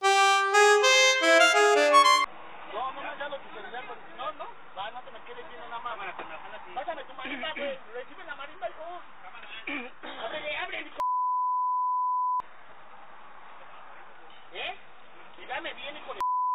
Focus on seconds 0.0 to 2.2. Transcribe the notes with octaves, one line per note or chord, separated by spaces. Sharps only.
G4
G#4
C5
E4
F5
G#4
D4
C#6
C6